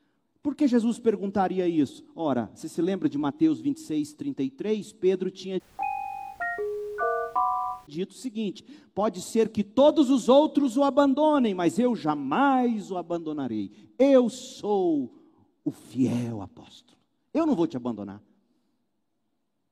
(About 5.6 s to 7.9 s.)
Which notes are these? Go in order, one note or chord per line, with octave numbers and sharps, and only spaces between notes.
G5 G#5 D#7
F5 F6 A#6
G#4
A#4 E5 F5 D6 F#6
F#5 B5 C6 D6